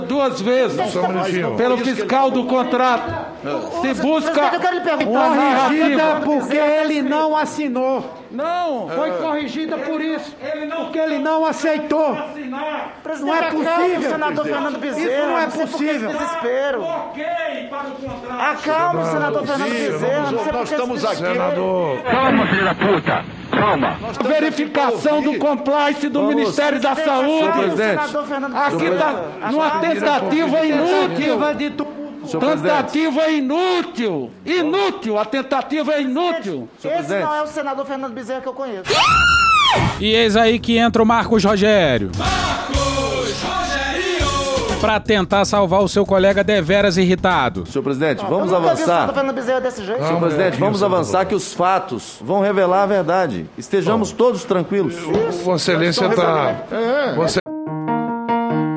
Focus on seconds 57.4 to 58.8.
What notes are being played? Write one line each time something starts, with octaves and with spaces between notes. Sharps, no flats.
D#4
D#3
A#3
A#3
A#3
D#3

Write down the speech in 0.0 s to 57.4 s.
duas vezes um pelo fiscal do contrato. Se busca eu quero lhe perguntar. uma Corrigida narrativa. porque ele não assinou. Não, foi É. corrigida por isso. Ele não Porque ele não aceitou. Presidente, Não é possível. senador. Fernando Bezerra. Isso não é possível. desespero. Ok para o senador Fernando Bezerra. Nós estamos aqui. Senador. Calma, filho da puta. Calma. Verificação do compliance do Ministério da Saúde. Aqui Bezerra. tá numa Acalme. tentativa inútil. de tu- Tentativa inútil. Inútil. A tentativa é inútil. Esse não é o senador Fernando Bezerra que eu conheço. E eis aí que entra o Marcos Rogério. Pra tentar salvar o seu colega deveras irritado. Senhor presidente, vamos avançar. jeito. Senhor presidente, vamos avançar que os fatos vão revelar a verdade. Estejamos todos tranquilos. Vossa Excelência está. Vossa